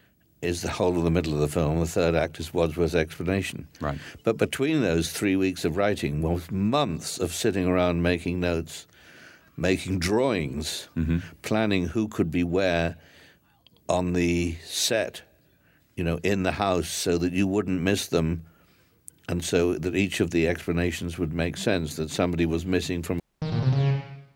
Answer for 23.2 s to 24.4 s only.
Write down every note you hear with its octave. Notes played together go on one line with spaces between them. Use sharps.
D#3
A#2
C3
C#3